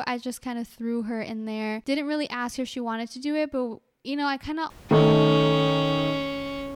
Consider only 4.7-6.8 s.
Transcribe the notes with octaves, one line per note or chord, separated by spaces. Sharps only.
D#3 A3 C#4 D#4